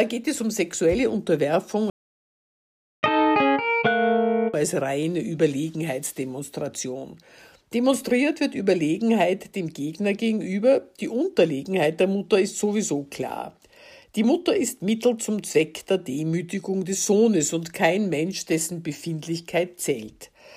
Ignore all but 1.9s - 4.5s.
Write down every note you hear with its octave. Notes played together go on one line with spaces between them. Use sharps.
D#4 A4 D#5
C#4 G#4
A#4
A3 A#4 F5 F#6